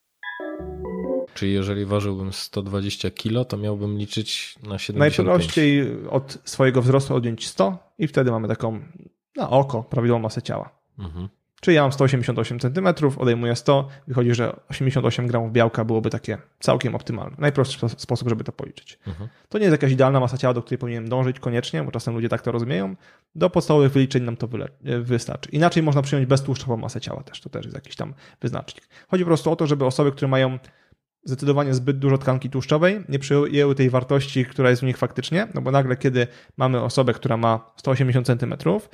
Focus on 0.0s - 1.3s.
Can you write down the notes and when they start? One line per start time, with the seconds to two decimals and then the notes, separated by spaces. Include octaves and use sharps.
0.23 G#5 B5 G#6 A6
0.40 D#4 F#4 D5 E5
0.59 D2 F3 F#4
0.85 F#3 A4 B4 B5
1.04 C4 C#4 F#4 A4 C5